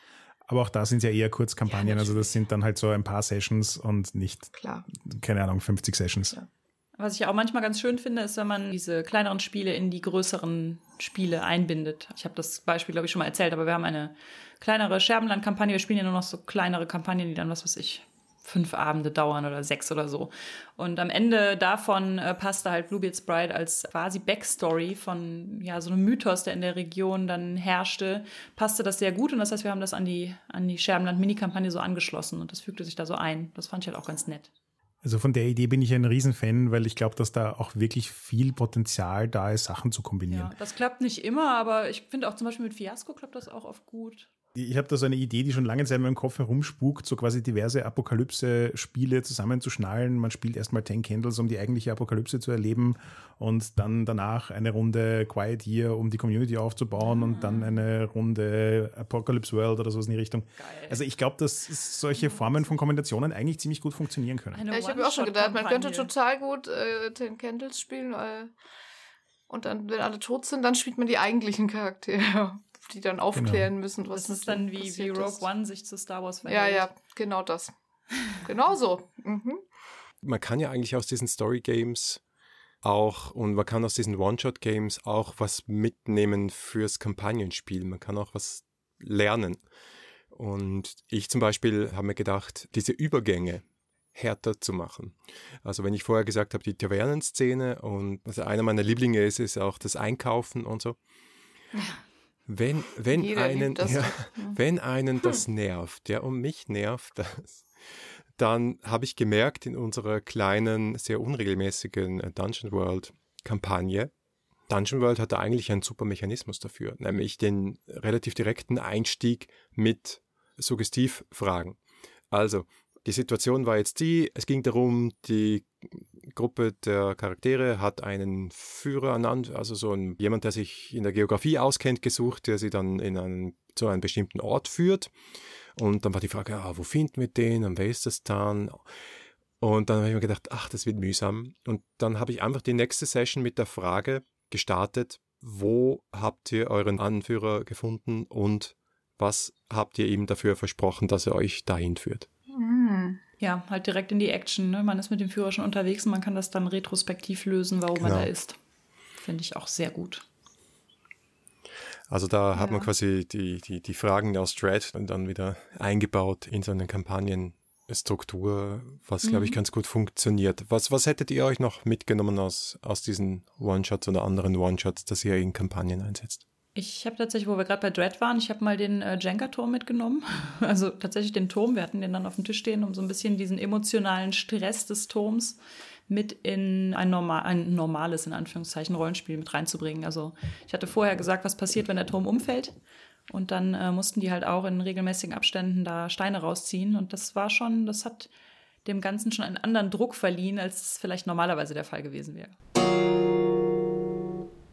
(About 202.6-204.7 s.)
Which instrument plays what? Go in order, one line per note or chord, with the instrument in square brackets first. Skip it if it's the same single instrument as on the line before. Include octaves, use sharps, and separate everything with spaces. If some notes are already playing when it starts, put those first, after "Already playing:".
[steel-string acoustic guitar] D#3 F#3 F4 G#4 A#4